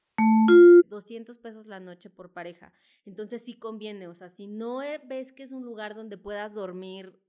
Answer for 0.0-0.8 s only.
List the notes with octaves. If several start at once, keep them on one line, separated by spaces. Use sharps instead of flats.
A3
F4